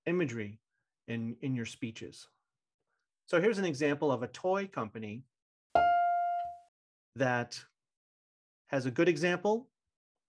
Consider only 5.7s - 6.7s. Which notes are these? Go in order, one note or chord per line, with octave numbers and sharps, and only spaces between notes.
F5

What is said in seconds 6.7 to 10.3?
that has a good example